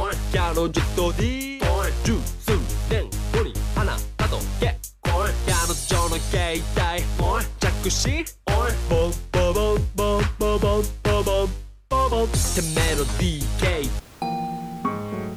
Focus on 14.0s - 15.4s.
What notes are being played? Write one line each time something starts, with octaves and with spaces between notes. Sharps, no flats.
E3 F3 A#3 G5
G#2 C#6
F#3 A3